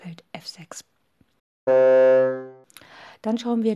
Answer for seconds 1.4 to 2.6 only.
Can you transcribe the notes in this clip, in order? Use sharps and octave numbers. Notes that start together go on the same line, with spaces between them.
C3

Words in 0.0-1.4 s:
Feld F6.